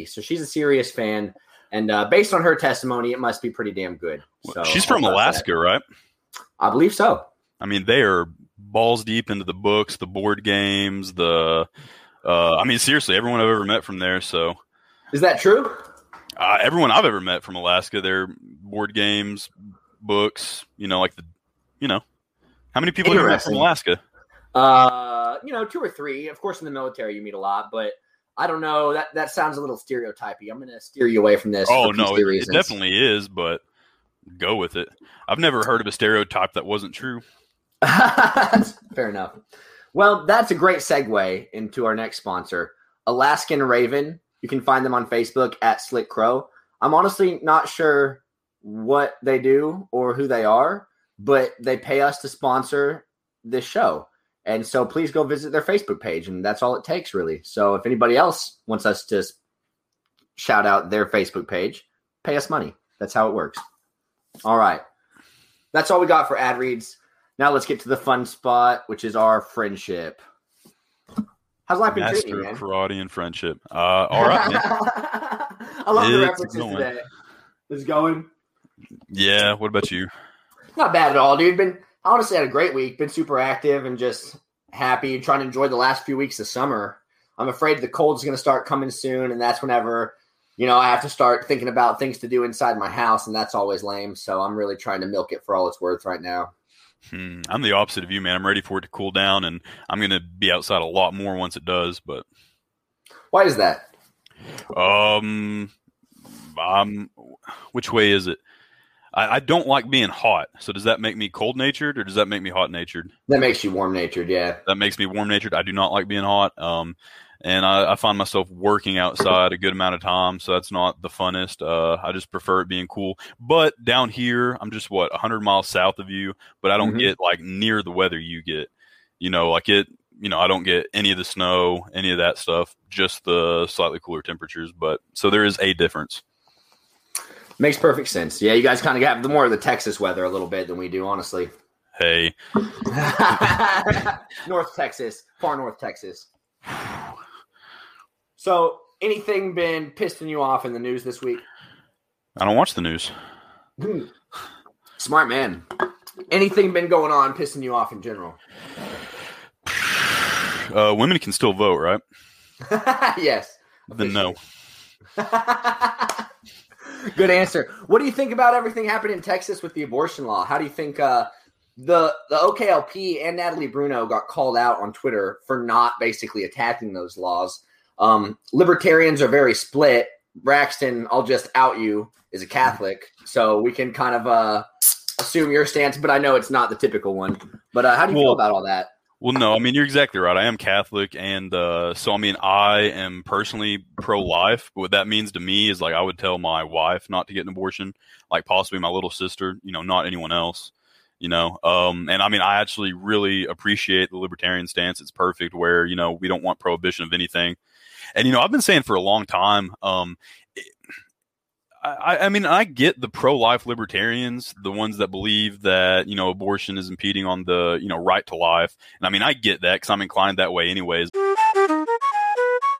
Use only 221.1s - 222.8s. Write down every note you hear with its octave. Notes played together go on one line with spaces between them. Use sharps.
G4
A5
G4
D#4
A#4
C#6
G#5
B4
C#6